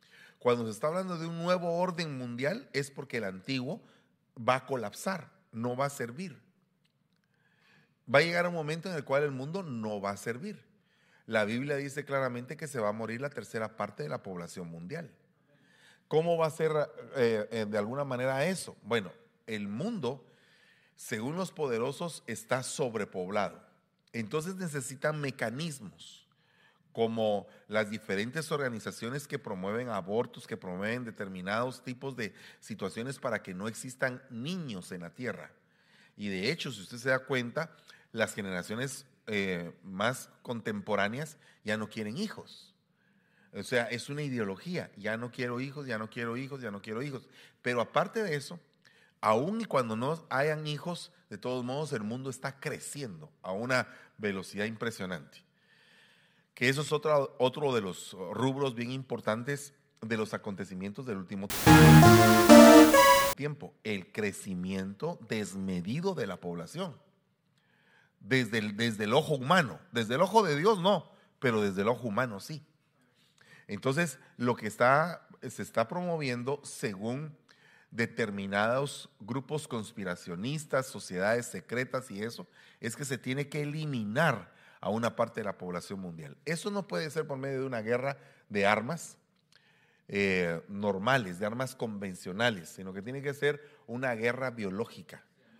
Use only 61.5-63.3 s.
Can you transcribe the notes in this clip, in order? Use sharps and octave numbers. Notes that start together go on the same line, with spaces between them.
E2 A#2 D#3 G#5
A2 F4
A#3 D4 D#4 D5 E5
C#5 B5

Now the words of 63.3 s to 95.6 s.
tiempo, el crecimiento desmedido de la población desde el, desde el ojo humano. Desde el ojo de Dios no, pero desde el ojo humano sí. Entonces, lo que está, se está promoviendo según determinados grupos conspiracionistas, sociedades secretas y eso, es que se tiene que eliminar a una parte de la población mundial. Eso no puede ser por medio de una guerra de armas eh, normales, de armas convencionales, sino que tiene que ser una guerra biológica